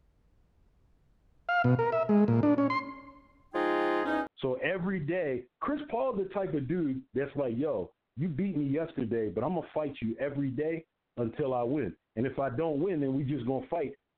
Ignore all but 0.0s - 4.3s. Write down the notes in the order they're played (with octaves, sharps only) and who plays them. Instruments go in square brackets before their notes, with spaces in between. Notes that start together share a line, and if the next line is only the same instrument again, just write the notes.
[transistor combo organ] F5
B2
A#4
E5
G#3
A#2
D4
C#4
C6
[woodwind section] F3 G#3 D#4 F4 G#4 G5
E2 C#4 D#4